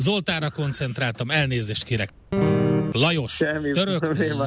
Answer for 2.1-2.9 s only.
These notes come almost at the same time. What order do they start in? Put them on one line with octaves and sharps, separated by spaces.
G3 B2 D#3 G#2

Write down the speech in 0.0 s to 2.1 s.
Zoltára koncentráltam, elnézést kérek.